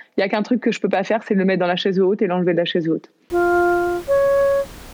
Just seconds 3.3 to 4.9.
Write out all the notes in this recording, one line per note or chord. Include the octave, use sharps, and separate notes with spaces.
F4
C#5